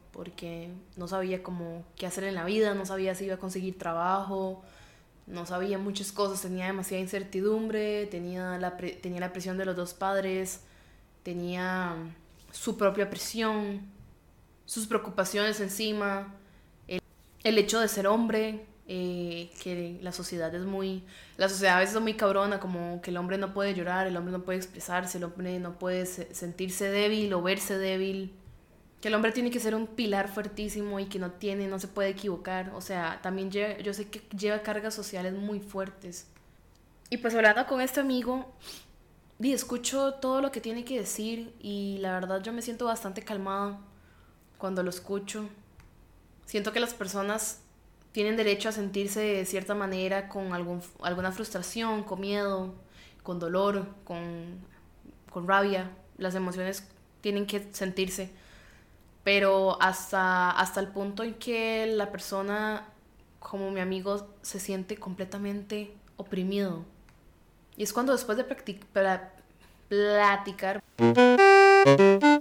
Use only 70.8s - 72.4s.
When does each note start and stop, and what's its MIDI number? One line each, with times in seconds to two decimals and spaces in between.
71.00 71.10 46
71.16 71.36 59
71.38 71.80 67
71.85 71.93 49
71.98 72.15 55
72.22 72.34 62